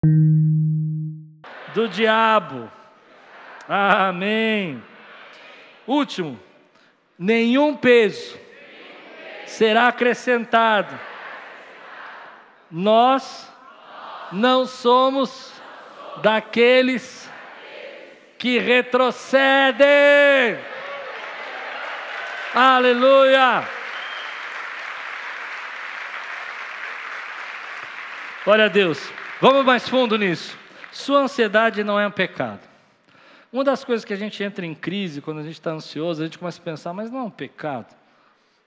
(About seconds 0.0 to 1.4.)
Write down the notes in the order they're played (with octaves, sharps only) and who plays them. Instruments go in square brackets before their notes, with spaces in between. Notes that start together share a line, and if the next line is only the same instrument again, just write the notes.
[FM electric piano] D#3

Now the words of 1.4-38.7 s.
do diabo. Amém. Último, nenhum peso será acrescentado. Nós não somos daqueles que retrocedem. Aleluia! Glória a Deus. Vamos mais fundo nisso. Sua ansiedade não é um pecado. Uma das coisas que a gente entra em crise quando a gente está ansioso, a gente começa a pensar, mas não é um pecado.